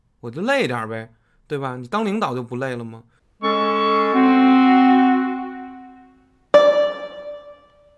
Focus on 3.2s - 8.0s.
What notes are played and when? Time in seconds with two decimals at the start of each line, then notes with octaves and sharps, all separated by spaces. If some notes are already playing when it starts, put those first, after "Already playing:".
3.43 G#3 C#4 A4 C#6
4.14 C4 F#4
6.54 D5